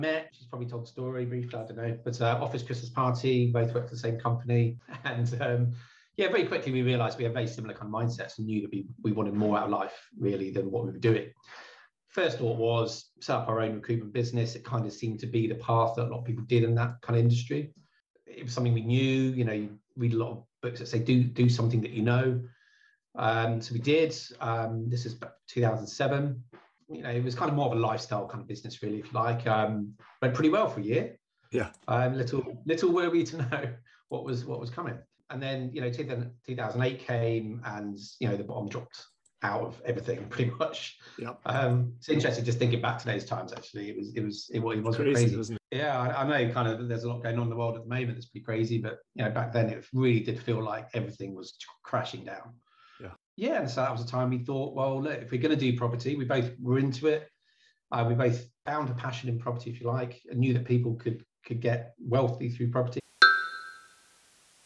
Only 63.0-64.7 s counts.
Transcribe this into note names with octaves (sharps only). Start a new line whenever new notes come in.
E6 F#6 G6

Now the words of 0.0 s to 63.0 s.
met. She's probably told the story briefly. I don't know, but uh, office Christmas party. Both worked for the same company, and um, yeah, very quickly we realized we had very similar kind of mindsets and knew that we, we wanted more out of life really than what we were doing. First thought was set up our own recruitment business. It kind of seemed to be the path that a lot of people did in that kind of industry. It was something we knew, you know, you read a lot of books that say do do something that you know. Um, so we did. Um, this is 2007. You know, it was kind of more of a lifestyle kind of business, really, if you like. Um, went pretty well for a year. Yeah. Um, little little were we to know what was what was coming and then you know 2008 came and you know the bomb dropped out of everything pretty much. Yeah um it's interesting just thinking back to those times actually. It was it was it, it was crazy, crazy. yeah I, I, know kind of there's a lot going on in the world at the moment that's pretty crazy but you know back then it really did feel like everything was crashing down. Yeah. Yeah and so that was a time we thought well look if we're going to do property we both were into it. Uh, we both found a passion in property if you like and knew that people could could get wealthy through property